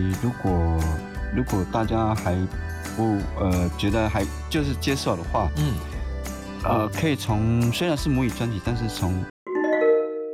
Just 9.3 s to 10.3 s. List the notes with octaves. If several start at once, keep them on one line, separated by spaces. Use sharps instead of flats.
F#4
D#4
D#5
F5
A#4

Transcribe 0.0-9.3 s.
如果如果大家还不呃觉得还就是接受的话，嗯，呃，可以从虽然是母语专辑，但是从